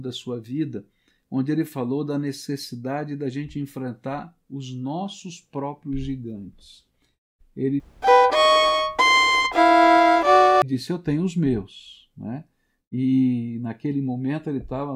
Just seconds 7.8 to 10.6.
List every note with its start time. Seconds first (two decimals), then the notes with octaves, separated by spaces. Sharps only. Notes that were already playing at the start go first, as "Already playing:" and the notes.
8.03 B4 G5
8.33 D#5 C#6
8.99 C6
9.54 E4 F5
10.25 F#4 D5